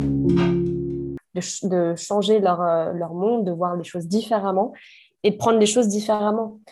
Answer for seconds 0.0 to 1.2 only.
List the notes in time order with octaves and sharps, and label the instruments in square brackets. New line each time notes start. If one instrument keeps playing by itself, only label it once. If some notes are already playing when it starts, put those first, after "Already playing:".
Already playing: [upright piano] C#2
F3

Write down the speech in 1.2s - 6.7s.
de, changer leur, leur monde, de voir les choses différemment et de prendre les choses différemment.